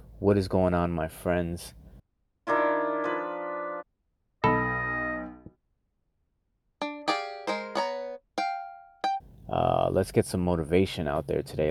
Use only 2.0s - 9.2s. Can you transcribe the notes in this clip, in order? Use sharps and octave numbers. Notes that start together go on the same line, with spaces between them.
D#3 D4 E4 F4
F3 B4
B1 A4 D#5 B5
D4
G4 G#4 D5 F5
G#3 A#4 C5
B3 C#5 A#5
F5 G5
G5